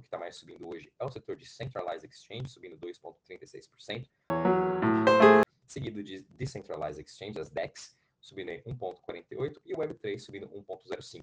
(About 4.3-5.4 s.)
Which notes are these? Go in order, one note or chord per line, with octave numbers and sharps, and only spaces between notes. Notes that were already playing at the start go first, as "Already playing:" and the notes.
Already playing: E2 C#5
F#3
A2
C5
A3 G#4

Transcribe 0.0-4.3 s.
que está mais subindo hoje é o setor de Centralized Exchange, subindo 2,36%,